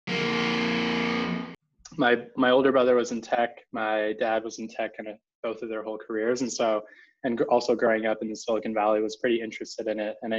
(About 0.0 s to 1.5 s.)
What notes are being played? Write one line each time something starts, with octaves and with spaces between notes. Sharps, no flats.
F2 A#3